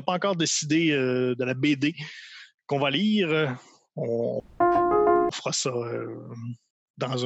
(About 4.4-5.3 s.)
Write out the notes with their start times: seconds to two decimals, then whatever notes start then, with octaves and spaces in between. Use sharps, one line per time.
4.60 F4
4.75 F4
4.91 G#4
5.07 F4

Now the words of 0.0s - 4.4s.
pas encore décidé de la BD qu'on va lire. On,